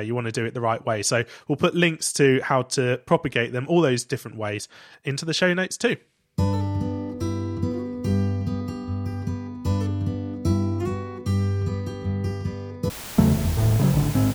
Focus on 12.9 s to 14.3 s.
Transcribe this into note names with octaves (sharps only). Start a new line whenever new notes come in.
E2 C#3 F#3 A3
F#1 E2
D#1 A2
C#3 F3 F#3
A1 D3
G#2 C4